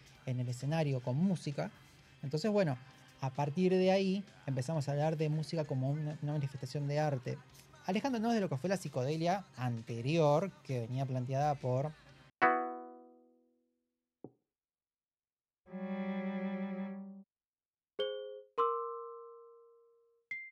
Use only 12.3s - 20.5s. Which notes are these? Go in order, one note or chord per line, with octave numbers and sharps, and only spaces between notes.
B3 E4 F#4
F#3 G3
G#4 C5 G7
A#4 C6 D6 E6
C7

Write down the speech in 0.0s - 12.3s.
en el escenario con música. Entonces, bueno, a partir de ahí empezamos a hablar de música como una, una manifestación de arte, alejándonos de lo que fue la psicodelia anterior que venía planteada por